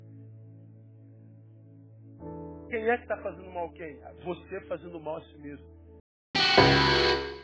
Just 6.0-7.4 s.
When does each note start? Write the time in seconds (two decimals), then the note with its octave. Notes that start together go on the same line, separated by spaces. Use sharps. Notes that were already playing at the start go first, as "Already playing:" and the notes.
6.35 F#4 G4
6.58 C#2